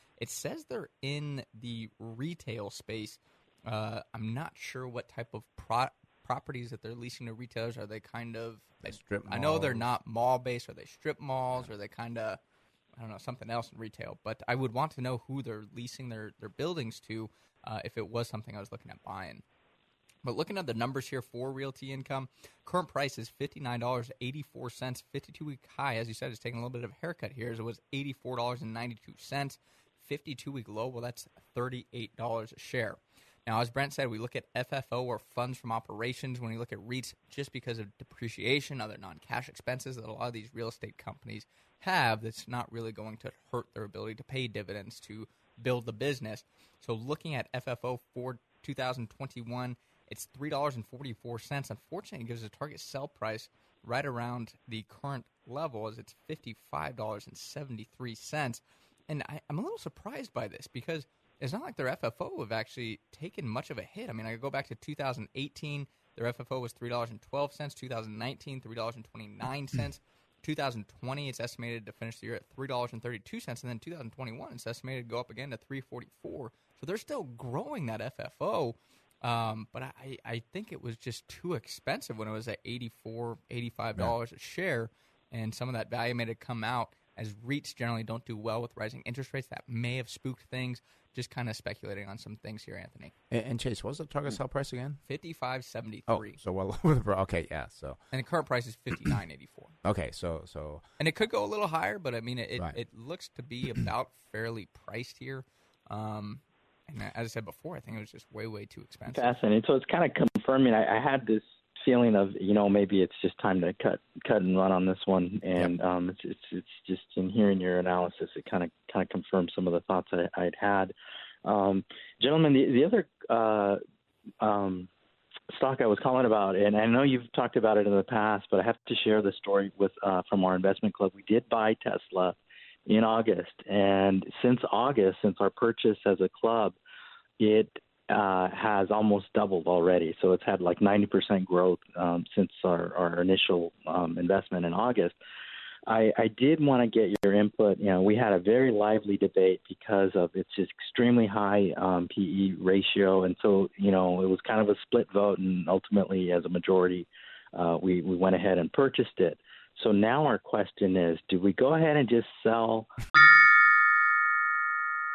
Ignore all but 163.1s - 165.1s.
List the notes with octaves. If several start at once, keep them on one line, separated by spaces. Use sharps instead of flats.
D#6 F6 A6 A#6 C#7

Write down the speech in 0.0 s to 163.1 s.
It says they're in the retail space. Uh, I'm not sure what type of pro- properties that they're leasing to retailers. Are they kind of They strip I know they're not mall based. Are they strip malls? Are they kind of I don't know something else in retail? But I would want to know who they're leasing their their buildings to uh, if it was something I was looking at buying. But looking at the numbers here for realty income, current price is fifty nine dollars eighty four cents. Fifty two week high, as you said, is taking a little bit of a haircut here. As it was eighty four dollars and ninety two cents. Fifty two week low, well, that's thirty eight dollars a share. Now, as Brent said, we look at FFO or funds from operations when we look at REITs just because of depreciation, other non cash expenses that a lot of these real estate companies have that's not really going to hurt their ability to pay dividends to build the business. So, looking at FFO for 2021, it's $3.44. Unfortunately, it gives a target sell price right around the current level as it's $55.73. And I, I'm a little surprised by this because it's not like their FFO have actually taken much of a hit. I mean, I go back to 2018, their FFO was $3.12, 2019, $3.29. 2020, it's estimated to finish the year at $3.32, and then 2021, it's estimated to go up again to 344 So they're still growing that FFO. Um, but I, I think it was just too expensive when it was at 84 $85 a share, and some of that value made it come out as REITs generally don't do well with rising interest rates. That may have spooked things. Just kind of speculating on some things here, Anthony. And, and Chase, what's the target sell price again? Fifty five seventy Oh, three, so well over the okay, yeah. So and the current price is fifty nine eighty four. okay, so so And it could go a little higher, but I mean, it, Right. it looks to be about fairly priced here. Um, and as I said before, I think it was just way, way too expensive. Fascinating. So it's kind of confirming. I, I had this feeling of you know maybe it's just time to cut cut and run on this one, and um, it's, it's it's just in hearing your analysis, it kind of kind of confirms some of the thoughts I, I'd had. Um, gentlemen, the the other uh, um, stock I was calling about, and I know you've talked about it in the past, but I have to share the story with uh, from our investment club. We did buy Tesla in August, and since August, since our purchase as a club, it uh, has almost doubled already. So it's had like 90% growth um, since our, our initial um, investment in August. I, I did want to get your input. You know, we had a very lively debate because of its extremely high um, PE ratio, and so you know it was kind of a split vote, and ultimately, as a majority, uh, we we went ahead and purchased it. So now our question is: Do we go ahead and just sell